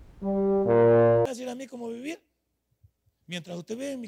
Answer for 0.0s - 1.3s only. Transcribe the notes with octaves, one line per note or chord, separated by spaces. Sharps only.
G3
A#2